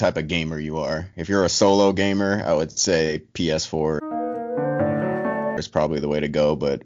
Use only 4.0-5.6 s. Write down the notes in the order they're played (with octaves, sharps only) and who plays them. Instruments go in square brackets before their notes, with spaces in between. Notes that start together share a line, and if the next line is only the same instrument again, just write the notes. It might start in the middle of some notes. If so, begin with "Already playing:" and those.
Already playing: [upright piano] D#4
A#3
[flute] B4
[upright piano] A#3 [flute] A#4
[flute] B4
[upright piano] D3
[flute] C5
[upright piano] A2 [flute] D5
[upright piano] F#3
A3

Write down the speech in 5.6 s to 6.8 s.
is probably the way to go. But